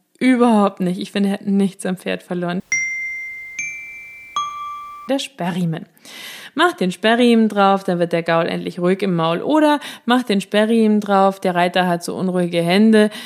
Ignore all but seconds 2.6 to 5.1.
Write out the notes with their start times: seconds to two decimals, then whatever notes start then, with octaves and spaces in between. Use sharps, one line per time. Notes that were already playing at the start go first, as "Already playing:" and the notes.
2.72 C7
3.59 D7
4.36 D6